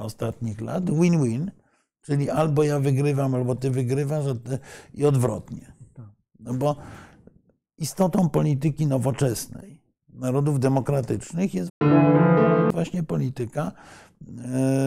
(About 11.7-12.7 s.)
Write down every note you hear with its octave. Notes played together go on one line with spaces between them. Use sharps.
D3
E3
F3
A3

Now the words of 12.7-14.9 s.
właśnie polityka